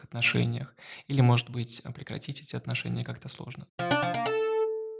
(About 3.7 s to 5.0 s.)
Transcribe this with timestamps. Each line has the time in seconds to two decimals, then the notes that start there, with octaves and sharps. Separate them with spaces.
3.79 F3
3.91 D4
4.02 F3
4.14 A#3
4.26 A4